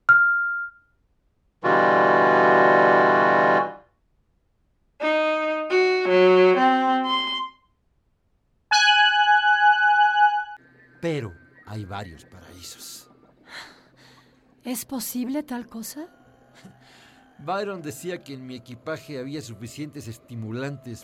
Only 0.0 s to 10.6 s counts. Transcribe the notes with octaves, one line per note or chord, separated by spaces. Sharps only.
F6
B2 D3 E3 G3 F4 F#4
D#4
F#4
F#3
C4
C6
G#5 F#6